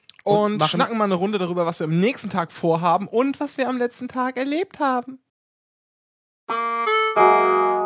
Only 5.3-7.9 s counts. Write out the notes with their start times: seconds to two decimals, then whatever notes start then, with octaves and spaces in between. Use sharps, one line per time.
6.50 A#3 D6
6.86 A4
7.16 F#3 G#3 A#3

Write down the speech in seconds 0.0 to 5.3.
Und und, schnacken mal eine Runde darüber, was wir am nächsten Tag vorhaben und was wir am letzten Tag erlebt haben.